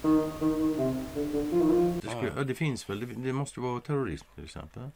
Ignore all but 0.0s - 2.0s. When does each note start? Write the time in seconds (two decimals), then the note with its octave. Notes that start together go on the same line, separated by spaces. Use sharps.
0.04 D#3
0.41 D#3
0.60 D#3
0.78 C3
1.15 D3
1.33 D3
1.52 F3
1.60 D#3
1.70 F3